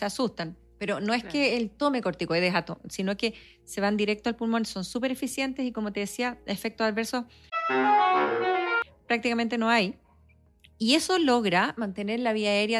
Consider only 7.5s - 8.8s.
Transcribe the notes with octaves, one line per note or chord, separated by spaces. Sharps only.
E5
C3
G#4
F#4
D2
A#2
F#4
F4
A#4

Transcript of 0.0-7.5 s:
se asustan. Pero no es que él tome corticoides, sino que se van directo al pulmón, son súper eficientes y, como te decía, efectos adversos